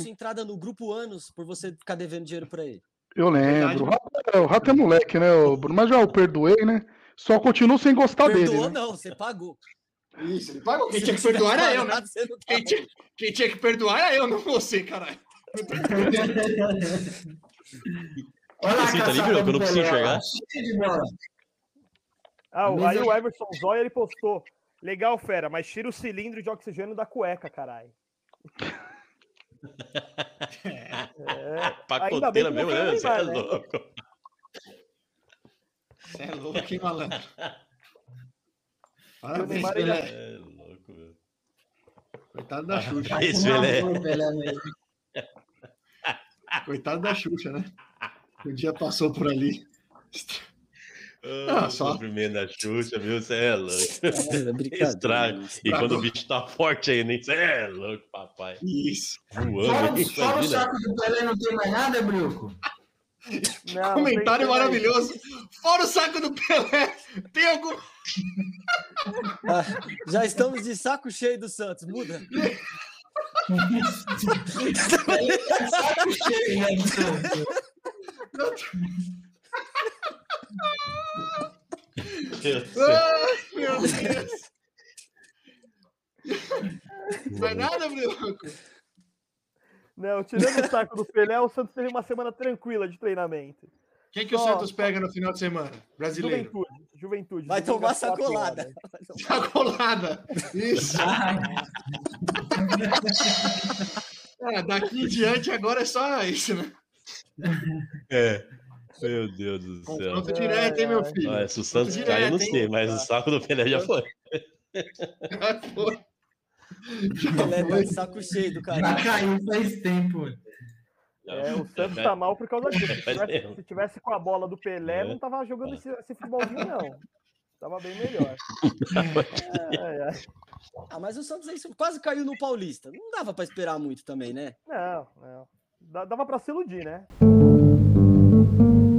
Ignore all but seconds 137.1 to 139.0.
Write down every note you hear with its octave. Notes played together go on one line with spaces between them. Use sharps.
G#1 A3
D3
G#1
G#1
G2
G#1
G#1 A3
G#1
A#3
G#1